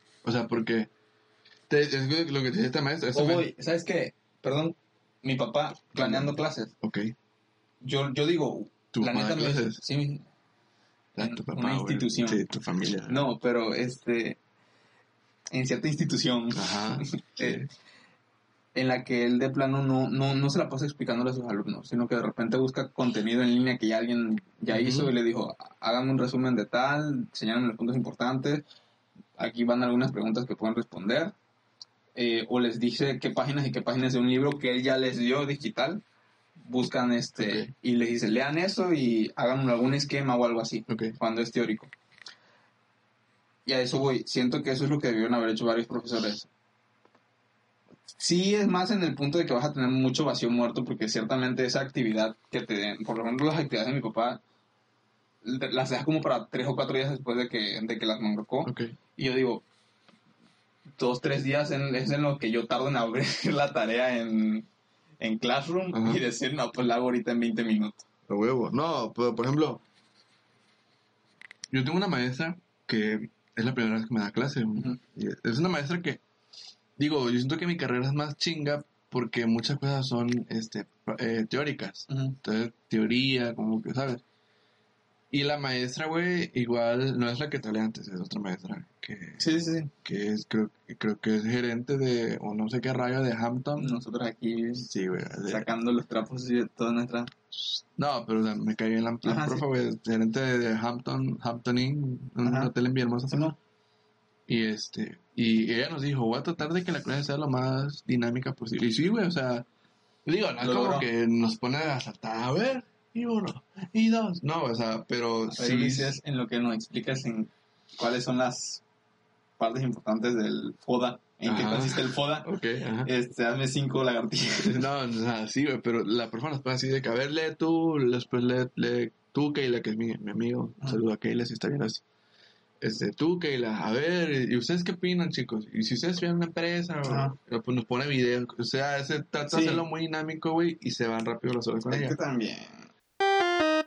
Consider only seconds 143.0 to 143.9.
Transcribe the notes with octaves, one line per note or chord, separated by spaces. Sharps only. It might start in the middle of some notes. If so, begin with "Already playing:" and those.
G4
F4
D#4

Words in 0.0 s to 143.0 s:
O sea, porque... te- es lo que te dice esta maestra. esta o maestra- voy, sabes qué perdón mi papá planeando clases Ok. yo yo digo ¿Tu la clases? sí Ah, en tu papá, una güey. institución. Sí, tu familia. No, pero este. En cierta institución Ajá. eh, en la que él de plano no, no, no se la pasa explicándole a sus alumnos, sino que de repente busca contenido en línea que ya alguien ya Ujú. hizo y le dijo: hagan un resumen de tal, señalen los puntos importantes, aquí van algunas preguntas que pueden responder. eh, o les dice qué páginas y qué páginas de un libro que él ya les dio digital. Buscan este Ok. y les dice: lean eso y hagan algún esquema o algo así Ok. cuando es teórico. Y a eso voy. Siento que eso es lo que debieron haber hecho varios profesores. Sí es más en el punto de que vas a tener mucho vacío muerto porque ciertamente esa actividad que te den, por ejemplo las actividades de mi papá, las deja como para tres o cuatro días después de que, de que las marcó. Ok. Y yo digo, dos, tres días en- es en lo que yo tardo en abrir la tarea en, en Classroom Ajá. y decir, no, pues la hago ahorita en 20 minutos. A huevo. No, pero por ejemplo, yo tengo una maestra que es la primera vez que me da clase. Ujú. Y es una maestra que digo, yo siento que mi carrera es más chinga porque muchas cosas son este, eh, teóricas. Entonces, teoría, como que, ¿sabes? Y la maestra, güey, igual no es la que te hablé antes, es otra maestra que, Sí, sí, sí. que es, creo, creo que es gerente de, o no sé qué rayo de Hampton. Nosotros aquí Sí, de- sacando los trapos y toda nuestra... No, pero o sea, me caí en la, la Ajá, profe, güey, gerente de, de Hampton, Hampton Inn, un hotel en Villahermosa. ¿No? Y este, y ella nos dijo, voy a tratar de que la clase sea lo más dinámica posible. Y sí, güey, o sea, digo, no es Lo como logró. que nos pone a saltar, a ver, y uno, y dos. No, o sea, pero Ahí sí. dices en lo que nos explicas en cuáles son las partes importantes del FODA, en qué Ajá. consiste el FODA. Ok, ajá. Este, hazme cinco lagartijas. No, o sea, sí, güey, pero la profe nos pone así de que, a ver, lee tú, después lee, lee tú, Keila, que es mi, mi amigo. Un saludo a Keila si está bien esto. Este, tú, Keila, a ver, ¿y ustedes qué opinan, chicos? Y si ustedes tienen una empresa, o- Ajá. pues nos pone video. O sea, se trata Sí. de hacerlo muy dinámico, güey, y se van rápido las horas con ella. también.